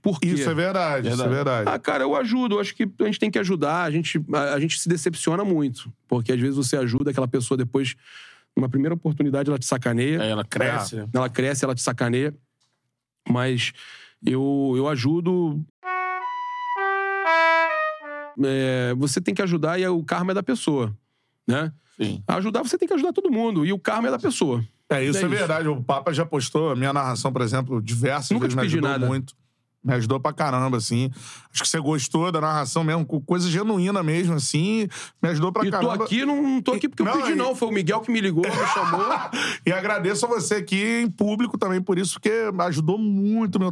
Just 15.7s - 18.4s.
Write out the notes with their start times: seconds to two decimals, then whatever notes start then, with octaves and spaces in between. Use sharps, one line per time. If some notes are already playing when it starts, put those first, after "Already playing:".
15.85 F#4
16.20 B5
16.76 G4
17.25 E4
17.69 D#5
18.02 D4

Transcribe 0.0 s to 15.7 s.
Por quê? Isso é verdade, isso é verdade. Ah, cara, eu ajudo. Eu acho que a gente tem que ajudar. A gente, a, a gente se decepciona muito. Porque às vezes você ajuda aquela pessoa depois, numa primeira oportunidade, ela te sacaneia. Aí ela cresce, né? Ela cresce, ela te sacaneia. Mas eu, eu ajudo.